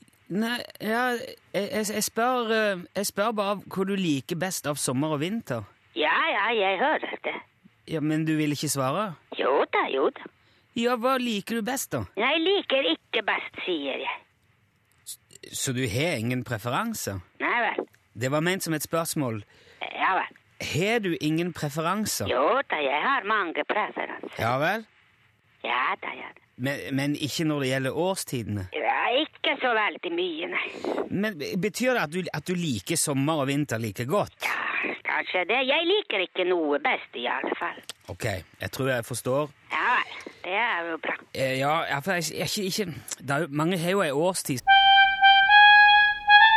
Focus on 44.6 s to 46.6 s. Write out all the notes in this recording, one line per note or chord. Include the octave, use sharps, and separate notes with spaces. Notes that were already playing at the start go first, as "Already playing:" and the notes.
G5
G5
G#5
G#5
A5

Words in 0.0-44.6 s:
Nei, ja, jeg, jeg, spør, eh, jeg spør bare hva du liker best av sommer og vinter. Ja, ja, jeg hører det. Ja, Men du vil ikke svare? Jo da, jo da. Ja, hva liker du best, da? Jeg liker ikke best, sier jeg. Så du har ingen preferanse? Nei vel. Det var ment som et spørsmål. Ja vel. Har du ingen preferanser? Jo da, jeg har mange preferanser. Ja vel? Ja da, ja da. Men, men ikke når det gjelder årstidene? Ja, ikke så veldig mye, nei. Men Betyr det at du, at du liker sommer og vinter like godt? Ja, kanskje det. Jeg liker ikke noe best, i alle fall. Ok, jeg tror jeg forstår. Ja vel, det er jo bra. Eh, ja, ja, for jeg, jeg, ikke, ikke, er, jo- mange har jo ei årstid